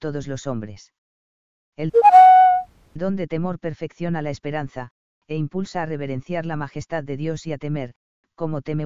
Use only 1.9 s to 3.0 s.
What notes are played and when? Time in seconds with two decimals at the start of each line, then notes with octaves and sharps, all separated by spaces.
1.94 A#4
2.03 G#5
2.12 F#5